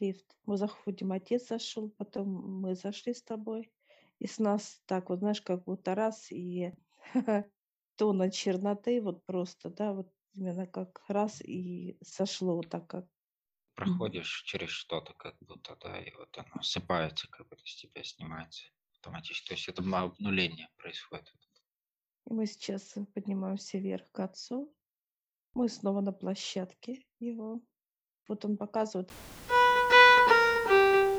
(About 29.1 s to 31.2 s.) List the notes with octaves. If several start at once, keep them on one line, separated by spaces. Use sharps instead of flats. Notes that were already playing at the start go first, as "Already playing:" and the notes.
B4
B4
A#4
G4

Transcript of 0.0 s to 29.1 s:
лифт. Мы заходим, отец зашел, потом мы зашли с тобой. И с нас так вот, знаешь, как будто раз, и тона черноты вот просто, да, вот именно как раз и сошло так как. Проходишь через что-то как будто, да, и вот оно осыпается, как будто с тебя снимается автоматически. То есть это обнуление происходит. И мы сейчас поднимаемся вверх к отцу. Мы снова на площадке его. Вот он показывает,